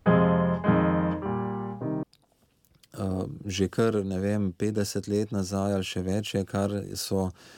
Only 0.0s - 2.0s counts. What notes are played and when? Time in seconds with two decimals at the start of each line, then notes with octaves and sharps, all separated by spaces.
0.06 F2 C3 F3 G#3 G#4
0.64 F2 D#3 G#3
1.22 A#2 G3
1.81 C3 D#3 G3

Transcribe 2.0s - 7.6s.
Uh, že kar ne vem, 50 let nazaj ali še več, je, kar so